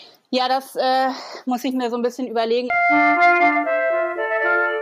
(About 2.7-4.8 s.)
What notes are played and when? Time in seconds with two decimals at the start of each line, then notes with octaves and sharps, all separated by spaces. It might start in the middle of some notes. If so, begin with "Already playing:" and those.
Already playing: F5
2.88 D4
3.14 F4
3.40 D4
3.65 C5 E5
3.91 F4
4.16 A4 D5
4.28 E5
4.40 F4 D5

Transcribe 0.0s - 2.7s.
Ja, das äh, muss ich mir so ein bisschen überlegen.